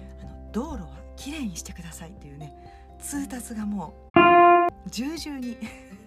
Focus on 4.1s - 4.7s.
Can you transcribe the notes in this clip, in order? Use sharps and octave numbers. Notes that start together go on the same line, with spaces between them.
F4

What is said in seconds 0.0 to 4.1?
あの道路はきれいにしてくださいっていうね通達がも